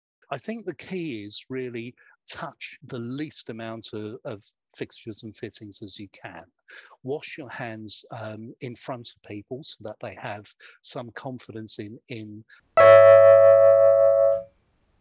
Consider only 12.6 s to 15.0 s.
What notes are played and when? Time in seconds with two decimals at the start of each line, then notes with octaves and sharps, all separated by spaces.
12.77 C#5 E5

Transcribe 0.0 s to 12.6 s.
I think the key is really touch the least amount of, of fixtures and fittings as you can. Wash your hands um, in front of people so that they have some confidence in, in